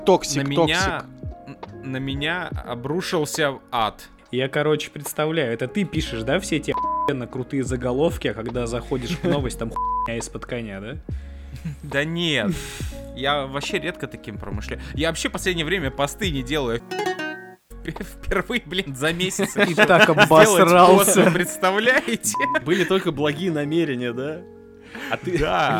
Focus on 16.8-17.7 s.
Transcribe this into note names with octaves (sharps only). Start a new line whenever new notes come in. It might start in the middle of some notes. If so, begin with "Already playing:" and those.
Already playing: A#2 F#3
F#4
G#4
F#4
D#4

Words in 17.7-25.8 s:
Впервые, блин, за месяц И так обосрался. пост, представляете? Были только благие намерения, да? А ты... Да.